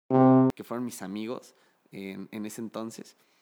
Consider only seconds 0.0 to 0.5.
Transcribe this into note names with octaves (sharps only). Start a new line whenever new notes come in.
C3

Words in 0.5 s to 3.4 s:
que fueron mis amigos en, en ese entonces.